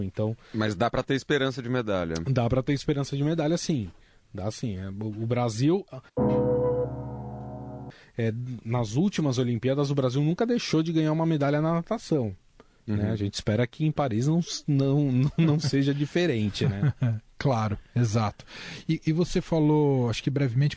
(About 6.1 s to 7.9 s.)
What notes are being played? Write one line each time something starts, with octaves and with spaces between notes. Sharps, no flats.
C#2 B2 G#3 D#4 B4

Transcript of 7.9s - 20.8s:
é, nas últimas Olimpíadas, o Brasil nunca deixou de ganhar uma medalha na natação. Né? Uhum. Né? A gente espera que em Paris não, não, não, não seja diferente, né? Claro, exato. E, e, você falou, acho que brevemente,